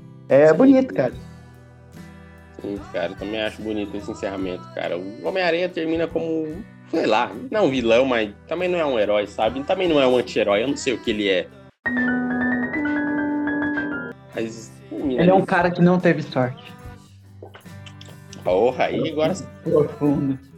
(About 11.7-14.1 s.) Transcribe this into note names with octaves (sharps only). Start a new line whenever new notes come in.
B3 A#6
A6
F#6
G#6
A6
A#6
A#6
D#4 B6
D4
F#6
G#6
G#6
G6
G#6
G#6
G6
F6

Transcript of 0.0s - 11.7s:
É Sim. bonito, cara. Sim, cara, também acho bonito esse encerramento, cara. O Homem-Aranha termina como, sei lá, não um vilão, mas também não é um herói, sabe? Também não é um anti-herói, eu não sei o que ele é.